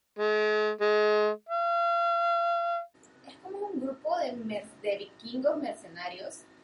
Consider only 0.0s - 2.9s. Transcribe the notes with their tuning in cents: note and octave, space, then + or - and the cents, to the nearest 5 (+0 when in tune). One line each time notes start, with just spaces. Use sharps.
G#3 +40
G#3 +30
F5 -35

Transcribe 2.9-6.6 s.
es como un grupo de, mer- de vikingos mercenarios